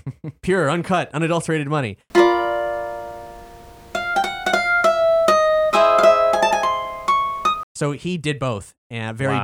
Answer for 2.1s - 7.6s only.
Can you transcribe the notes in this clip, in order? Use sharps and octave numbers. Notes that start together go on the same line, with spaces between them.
F4 A#4 D5 B5
F5
G5
F#5
F#5
F5
E5
D#5
E4 G#4 C5 D#5 E5
F5
E5
G#5
A5
G#5
C6
C#6
D#6